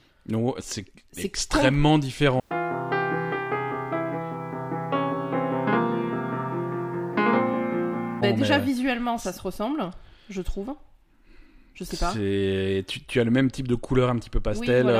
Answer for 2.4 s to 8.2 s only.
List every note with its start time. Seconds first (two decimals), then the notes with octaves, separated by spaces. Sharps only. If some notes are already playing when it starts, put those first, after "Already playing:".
2.51 E3 F4
2.71 C3
2.91 E3 G4
3.11 E3
3.32 E3 G4
3.51 C3 G#4
3.71 C3 G4
3.91 E3 E4
4.12 E3
4.31 C3
4.52 C3
4.71 E3
4.92 C3 C#4
5.11 C3
5.32 E3 C4
5.52 C3
5.67 G#3
5.72 F3 A#3
5.92 F3
6.12 C3
6.32 C3
6.52 F3
6.72 F3
6.93 F3
7.13 F3 G#3
7.26 A#3
7.33 A#2 C4
7.53 A#2
7.72 F3
7.93 A#2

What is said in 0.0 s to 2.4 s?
Non, c'est extrêmement différent.